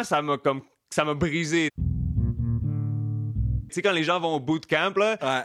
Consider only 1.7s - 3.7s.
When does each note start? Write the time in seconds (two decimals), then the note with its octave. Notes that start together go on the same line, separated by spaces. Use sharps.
1.78 F1 B1 E2
2.15 C2 G2 A#2 F3
2.37 D1 A#2
2.62 A2 D3
3.35 B1 G#2